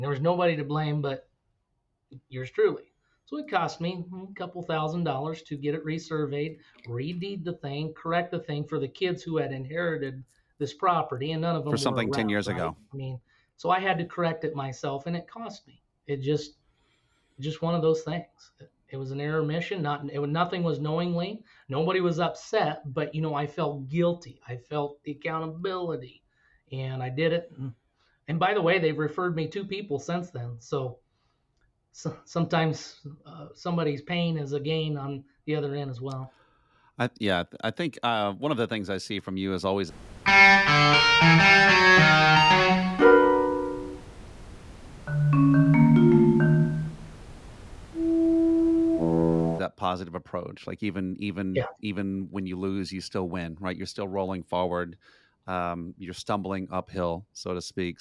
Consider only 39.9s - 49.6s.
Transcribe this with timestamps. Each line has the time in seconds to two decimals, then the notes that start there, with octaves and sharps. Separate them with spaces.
40.28 G3
40.68 D3
40.93 A#4
41.21 E3
41.40 G3
41.69 F#3
41.97 D#3
42.37 A#5
42.50 F#3
42.99 D4 F#4 A#4 B4
45.07 D3
45.33 C#4
45.54 D#3
45.74 A#3
45.96 F4
46.12 A3
46.40 D#3
47.95 E4
48.99 E2